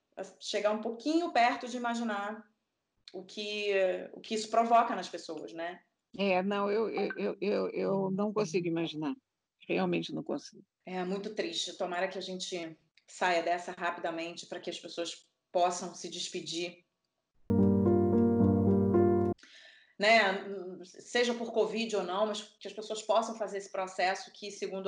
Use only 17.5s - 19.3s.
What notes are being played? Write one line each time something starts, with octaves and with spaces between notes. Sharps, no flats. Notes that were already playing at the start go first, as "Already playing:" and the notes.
Already playing: G2 A#3
G3
F4
A#3
G2
G3
F4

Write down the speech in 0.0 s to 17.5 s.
chegar um pouquinho perto de imaginar o que, o que isso provoca nas pessoas, né? É, não, eu, eu, eu, eu não consigo imaginar. Realmente não consigo. É muito triste. Tomara que a gente saia dessa rapidamente para que as pessoas possam se despedir,